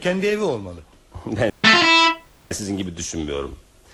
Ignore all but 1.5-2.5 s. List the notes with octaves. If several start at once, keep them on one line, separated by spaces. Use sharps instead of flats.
A3
F4
E4